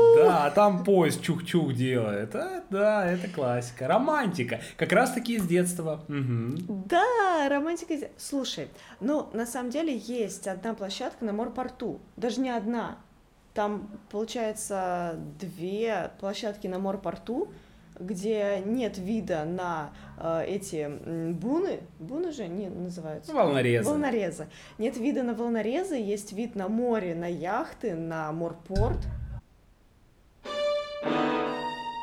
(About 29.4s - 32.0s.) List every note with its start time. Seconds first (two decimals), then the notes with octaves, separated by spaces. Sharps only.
30.45 D5
31.03 D3 D#3 B3 E4 D#5
31.46 A#5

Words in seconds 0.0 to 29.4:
Да, там поезд чух-чух делает. А, да, это классика. Романтика. Как раз таки из детства. Угу. Да, романтика из Слушай, ну, на самом деле есть одна площадка на морпорту. Даже не одна. Там, получается, две площадки на морпорту, где нет вида на э, эти буны, буны же они называются? Волнорезы. Волнорезы. Нет вида на волнорезы, есть вид на море, на яхты, на морпорт.